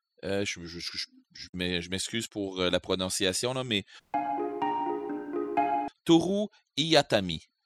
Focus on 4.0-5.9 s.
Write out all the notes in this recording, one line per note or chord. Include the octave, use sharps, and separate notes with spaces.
D4 F5 G#5
F4 G#4
D4 G5 A#5
F4 G#4
D4
F4 G#4
D4 F5 G#5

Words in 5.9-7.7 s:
Toru Iyatami.